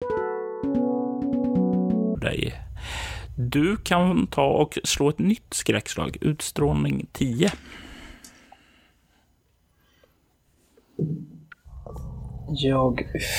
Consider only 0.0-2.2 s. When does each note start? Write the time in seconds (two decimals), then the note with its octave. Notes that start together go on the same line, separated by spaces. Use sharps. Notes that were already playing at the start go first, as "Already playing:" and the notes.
0.02 B4
0.10 A4
0.17 F#4
0.63 C#4
0.75 B3
1.22 C#4
1.33 B3
1.44 B3
1.55 F#3
1.73 F#3
1.90 A3